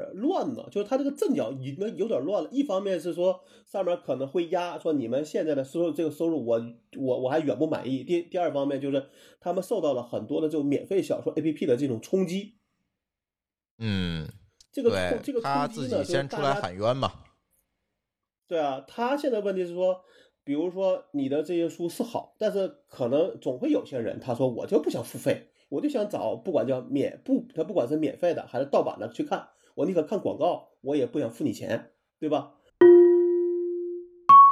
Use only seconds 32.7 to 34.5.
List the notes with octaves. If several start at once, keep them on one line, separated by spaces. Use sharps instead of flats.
F4
C#6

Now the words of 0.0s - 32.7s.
乱呢？就是他这个阵脚已经有点乱了。一方面是说上面可能会压，说你们现在的收入这个收入，我我我还远不满意。第第二方面就是 他们受到了很多的这种免费小说 APP 的这种冲击。嗯，这个这个他自己先出来喊冤嘛。对啊，他现在问题是说。比如说你的这些书是好，但是可能总会有些人他说我就不想付费，我就想找不管叫免不，他不管是免费的还是盗版的去看，我宁可看广告，我也不想付你钱，对吧？